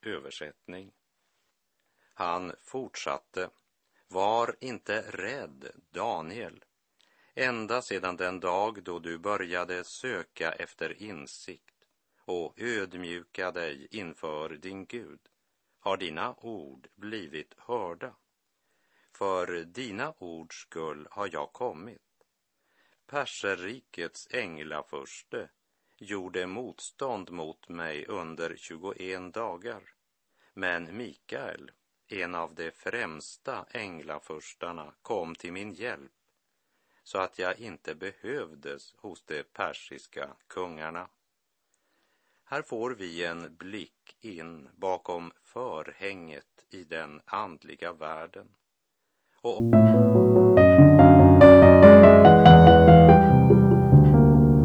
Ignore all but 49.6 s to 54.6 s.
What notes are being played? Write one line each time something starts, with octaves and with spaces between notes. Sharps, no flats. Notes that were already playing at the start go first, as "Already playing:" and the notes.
Already playing: A#2
A2 E5
B3
F#3
F#3
F#2 D#5
D3
F#2 F5
F#2
F#2 D5
F#2 D#5
G#3 D5
G#3 E5
E3 F#5
E2 F#5
E3 F#5
E3 F5
G3 G5
C3
G3
G3
D2
A#3
A#3